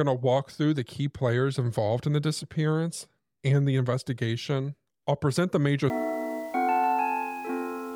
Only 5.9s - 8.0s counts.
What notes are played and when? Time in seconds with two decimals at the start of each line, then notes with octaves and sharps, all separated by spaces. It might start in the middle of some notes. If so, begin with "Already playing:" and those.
Already playing: B3 D#4 F#4 A4 E5
6.54 C4 F4 A4 F#5
6.69 A5
6.84 A5
6.99 G#5
7.45 C4 F4 A4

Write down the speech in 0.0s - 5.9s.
going to walk through the key players involved in the disappearance and the investigation. I'll present the major